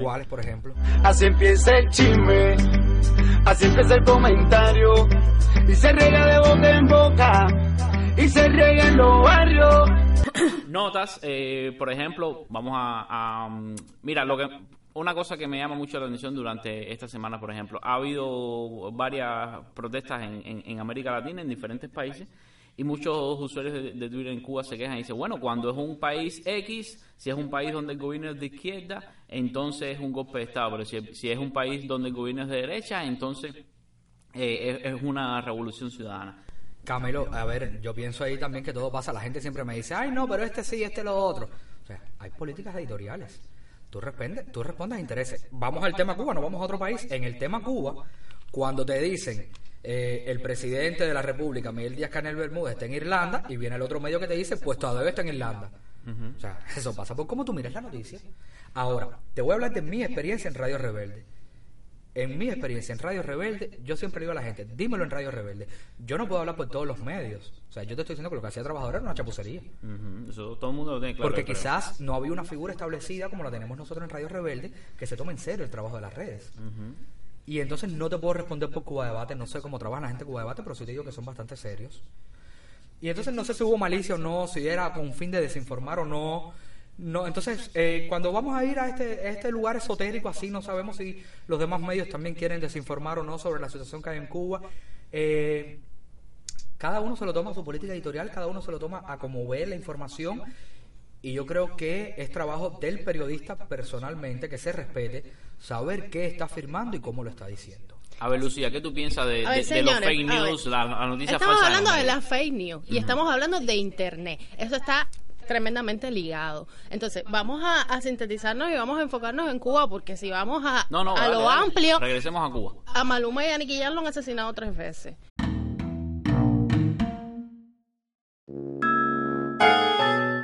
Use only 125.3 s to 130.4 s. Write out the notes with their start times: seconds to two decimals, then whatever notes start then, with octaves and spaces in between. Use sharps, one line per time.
125.39 D#1 C4
125.79 E2
126.25 A#1 C3
126.70 A2 D#3
127.00 A#3
128.49 C#2
128.82 A#3 E6 G#6
129.60 G#2 G#4 A4 F5 F#5
129.99 B2 C#5 A5 E6 A6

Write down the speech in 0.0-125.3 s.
cuáles, por ejemplo. Así empieza el chisme, así empieza el comentario, y se riega de boca en boca, y se riega en los barrios. Notas, eh, por ejemplo, vamos a, a, mm, mira lo que una cosa que me llama mucho la atención durante esta semana, por ejemplo, ha habido varias protestas en, América Latina, en diferentes países, y muchos usuarios de, de Twitter en Cuba se quejan y dicen, bueno, cuando es un país X, si es un país donde el gobierno es de izquierda, entonces es un golpe de Estado, pero si, si es un país donde el gobierno es de derecha, entonces eh, es, es una revolución ciudadana. Camilo, a ver, yo pienso ahí también que todo pasa. La gente siempre me dice, ay, no, pero este sí, este lo otro. O sea, hay políticas editoriales. Tú respondes, tú respondes a intereses. Vamos al tema Cuba, no vamos a otro país. En el tema Cuba, cuando te dicen eh, el presidente de la República, Miguel Díaz Canel Bermúdez, está en Irlanda, y viene el otro medio que te dice, pues todavía está en Irlanda. O sea, eso pasa por cómo tú miras la noticia. Ahora, te voy a hablar de mi experiencia en Radio Rebelde. En mi experiencia en Radio Rebelde, yo siempre digo a la gente, dímelo en Radio Rebelde. Yo no puedo hablar por todos los medios. O sea, yo te estoy diciendo que lo que hacía Trabajadora era una chapucería. Eso todo el mundo lo tiene claro. Porque quizás no había una figura establecida como la tenemos nosotros en Radio Rebelde que se tome en serio el trabajo de las redes. Y entonces no te puedo responder por Cuba Debate, no sé cómo trabaja la gente de Cuba Debate, pero sí te digo que son bastante serios. Y entonces no sé si hubo malicia o no, si era con fin de desinformar o no. No, entonces, eh, cuando vamos a ir a este, a este lugar esotérico así, no sabemos si los demás medios también quieren desinformar o no sobre la situación que hay en Cuba. Eh, cada uno se lo toma a su política editorial, cada uno se lo toma a como ve la información. Y yo creo que es trabajo del periodista personalmente que se respete, saber qué está afirmando y cómo lo está diciendo. A ver, Lucía, ¿qué tú piensas de, A ver, de- de los fake news, la, la noticia Estamos falsa? hablando de las fake news y estamos hablando de internet. Eso está tremendamente ligado. Entonces, vamos a, a sintetizarnos y vamos a enfocarnos en Cuba porque si vamos a, No, no, a dale, lo amplio, Regresemos a Cuba. a Maluma y a Nicky Jam lo han asesinado tres veces.